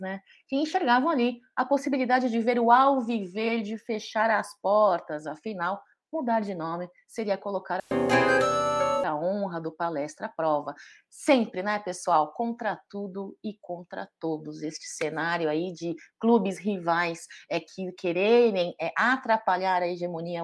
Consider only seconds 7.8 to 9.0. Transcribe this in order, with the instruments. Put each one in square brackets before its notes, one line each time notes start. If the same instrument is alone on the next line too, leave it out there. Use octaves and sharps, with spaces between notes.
[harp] E2 C3 C#4
[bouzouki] E3 C4 G#4 [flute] G5
[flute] G6
[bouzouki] D4 [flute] E6
[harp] C#5 F6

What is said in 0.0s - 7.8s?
né? Que enxergavam ali a possibilidade de ver o Alviverde fechar as portas, afinal, mudar de nome seria colocar